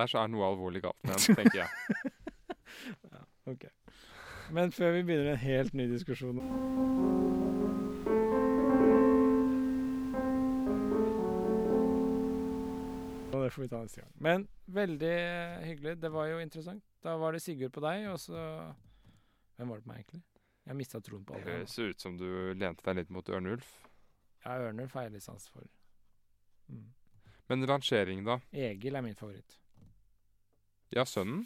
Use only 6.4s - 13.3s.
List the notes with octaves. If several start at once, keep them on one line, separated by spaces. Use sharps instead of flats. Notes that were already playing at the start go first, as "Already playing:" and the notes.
Already playing: C4
C4
C4
F#3
G#3
G#3
G#3
G#3
A3
C4
C#4
C4
A3
C4
C4
G#3
A3
F#3
A3
A3
C4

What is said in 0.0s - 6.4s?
der, så er noe alvorlig galt med den, tenker jeg. ja, Ok. Men før vi begynner en helt ny diskusjon,